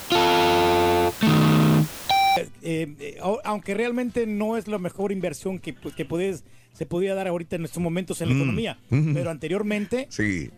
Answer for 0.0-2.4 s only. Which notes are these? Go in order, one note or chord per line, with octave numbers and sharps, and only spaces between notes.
F4 A4
D#3 A3
G5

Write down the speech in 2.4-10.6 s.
eh, eh, au- aunque realmente no es la mejor inversión que, pues, que puedes, se podía dar ahorita en estos momentos en la Mm. economía, Mm. pero anteriormente Sí.